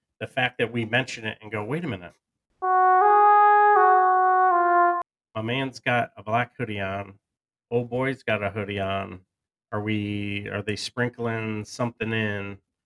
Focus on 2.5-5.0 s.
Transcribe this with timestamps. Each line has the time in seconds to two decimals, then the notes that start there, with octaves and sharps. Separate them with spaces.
2.63 F#4
3.02 G#4
3.77 F#4
4.51 F4